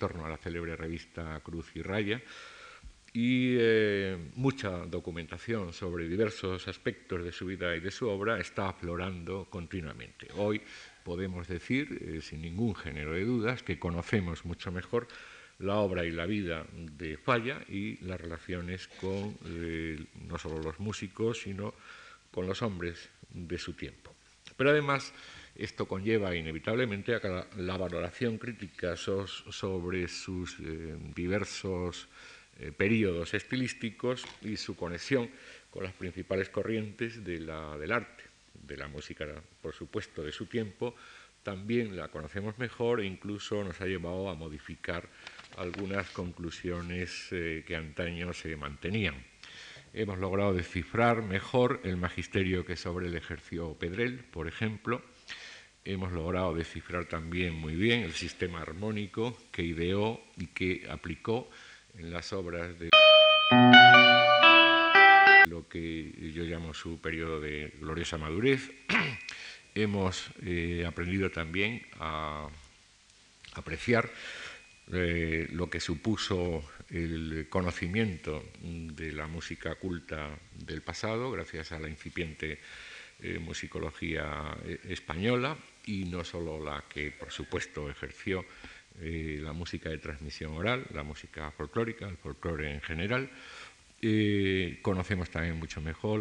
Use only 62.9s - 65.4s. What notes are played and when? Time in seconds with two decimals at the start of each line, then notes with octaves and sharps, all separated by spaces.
62.93 D#5
63.51 B2
63.73 F#5
63.94 D5
64.43 E4
64.95 G4
65.27 G4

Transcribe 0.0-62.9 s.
torno a la célebre revista Cruz y Raya, y mucha documentación sobre diversos aspectos de su vida y de su obra está aflorando continuamente. Hoy podemos decir, sin ningún género de dudas, que conocemos mucho mejor la obra y la vida de Falla y las relaciones con eh, no solo los músicos, sino con los hombres de su tiempo. Pero además esto conlleva inevitablemente a la valoración crítica sobre sus eh, diversos eh, periodos estilísticos y su conexión con las principales corrientes del arte, de la música, por supuesto, de su tiempo, también la conocemos mejor e incluso nos ha llevado a modificar algunas conclusiones eh, que antaño se mantenían. Hemos logrado descifrar mejor el magisterio que sobre él ejerció Pedrel, por ejemplo. Hemos logrado descifrar también muy bien el sistema armónico que ideó y que aplicó en las obras de